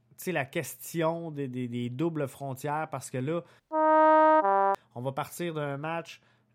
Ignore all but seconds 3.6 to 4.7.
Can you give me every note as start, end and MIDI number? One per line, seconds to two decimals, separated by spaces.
3.74 4.43 63
4.43 4.73 55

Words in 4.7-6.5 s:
on va partir d'un match